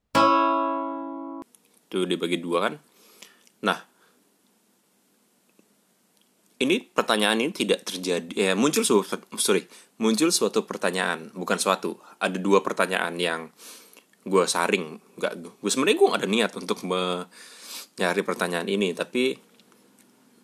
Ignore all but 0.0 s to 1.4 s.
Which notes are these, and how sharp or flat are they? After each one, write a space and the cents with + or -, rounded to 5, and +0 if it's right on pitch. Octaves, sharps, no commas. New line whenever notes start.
C#4 -10 E4 +0